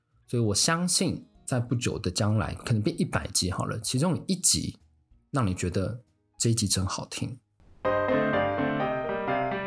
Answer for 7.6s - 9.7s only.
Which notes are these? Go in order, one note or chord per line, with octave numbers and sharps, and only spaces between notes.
G2 C5 D#5
D3 A3 C4 C5 D#5
G2 D5 F5
D3 A3 C4
C3 D#5 G5
G3 A#3
C3 D5 F5
G3 D5